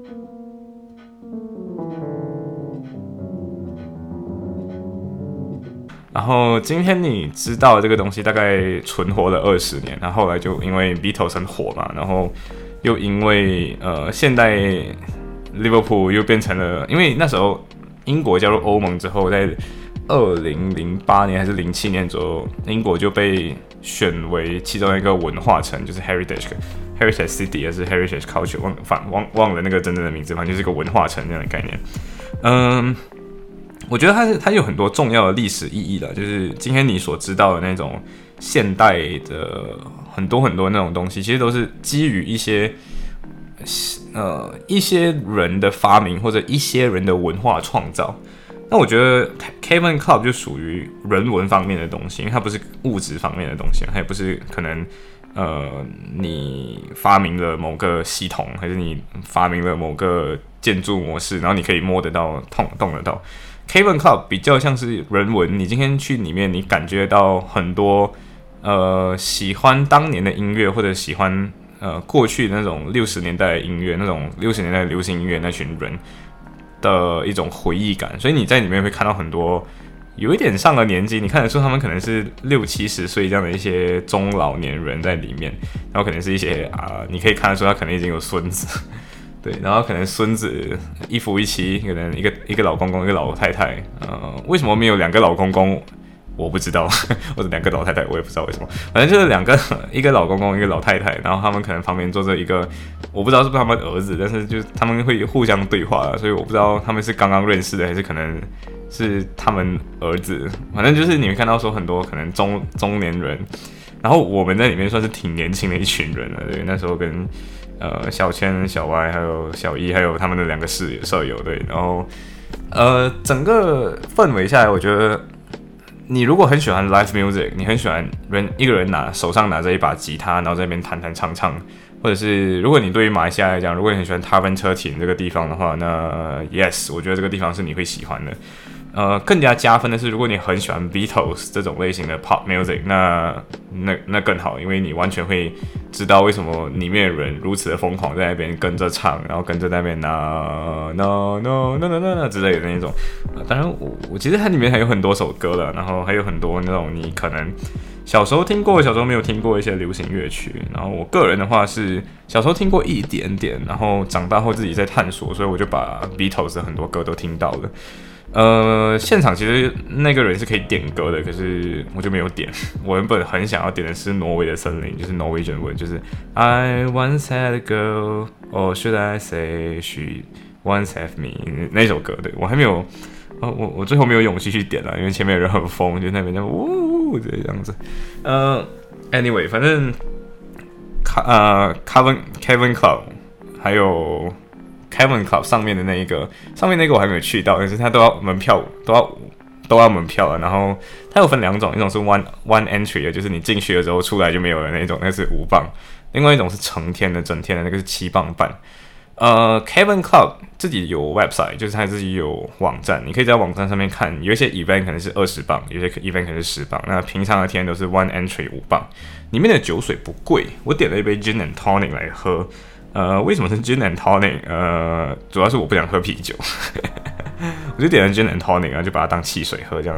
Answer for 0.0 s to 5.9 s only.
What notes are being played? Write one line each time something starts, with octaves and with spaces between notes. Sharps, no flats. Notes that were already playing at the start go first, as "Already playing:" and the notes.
Already playing: B3
A#3
A#3
A#3
A3
F#3
F3
E3
D#3
D3
C#3
C#3
C3
G2
F#2
F2
E2
E2
E2
F2
G2
F#2
F#2
F#2
G2
G2
C#3
D3
C3
B2
B2